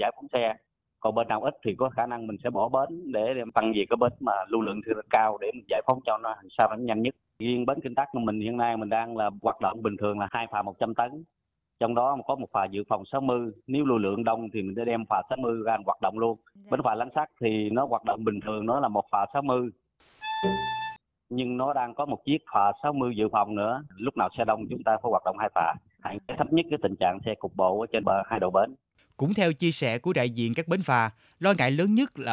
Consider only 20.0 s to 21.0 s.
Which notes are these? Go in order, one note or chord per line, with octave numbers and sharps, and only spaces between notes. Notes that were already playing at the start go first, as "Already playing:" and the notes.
A5
C2 B2 G3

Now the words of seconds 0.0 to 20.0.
giải phóng xe còn bên nào ít thì có khả năng mình sẽ bỏ bến để tăng về cái bến mà lưu lượng thì cao để mình giải phóng cho nó sao nó nhanh nhất. Riêng bến kinh tắc của mình hiện nay mình đang là hoạt động bình thường là hai phà 100 tấn. Trong đó có một phà dự phòng 60 nếu lưu lượng đông thì mình sẽ đem phà 60 ra hoạt động luôn. Dạ. bến phà lánh sắt thì nó hoạt động bình thường nó là một phà 60